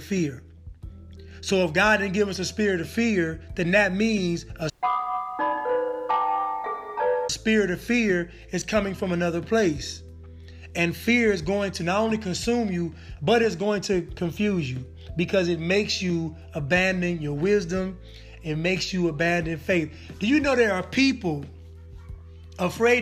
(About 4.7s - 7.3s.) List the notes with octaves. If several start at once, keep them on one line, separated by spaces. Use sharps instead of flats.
F#5 B5 D6 D#6
D#4 D5 B5
B4 C5
E5 G5 A5 A#5 D6
G#4 E5
B4 D5 A5 A#5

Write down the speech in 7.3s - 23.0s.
spirit of fear is coming from another place. And fear is going to not only consume you, but it's going to confuse you because it makes you abandon your wisdom. It makes you abandon faith. Do you know there are people afraid